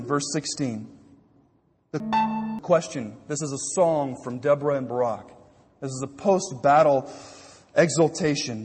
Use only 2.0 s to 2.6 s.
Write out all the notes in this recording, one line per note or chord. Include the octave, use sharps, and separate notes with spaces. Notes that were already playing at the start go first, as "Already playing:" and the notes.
Already playing: D#3 A3 D#4
A5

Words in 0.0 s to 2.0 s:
verse 16. The